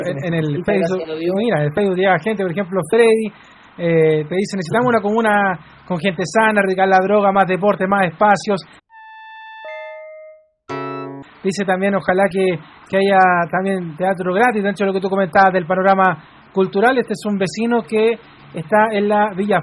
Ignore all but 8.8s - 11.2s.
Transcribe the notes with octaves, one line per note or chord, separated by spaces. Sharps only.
A5
D#5 C7
C#3 F#4 A4 E5 E6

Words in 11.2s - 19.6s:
Dice también, ojalá que, que haya también teatro gratis, dentro de lo que tú comentabas del panorama cultural. Este es un vecino que está en la Villa